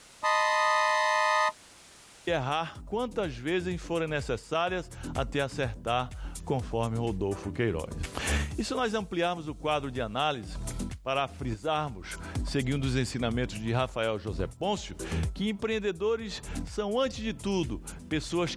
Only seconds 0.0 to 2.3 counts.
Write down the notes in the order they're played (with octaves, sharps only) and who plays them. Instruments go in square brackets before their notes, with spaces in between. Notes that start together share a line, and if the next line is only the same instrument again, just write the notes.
[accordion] D#5 A5 B5 C6 D#6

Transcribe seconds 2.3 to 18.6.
errar quantas vezes forem necessárias até acertar, conforme Rodolfo Queiroz. E se nós ampliarmos o quadro de análise, para frisarmos, seguindo os ensinamentos de Rafael José Pôncio, que empreendedores são, antes de tudo, pessoas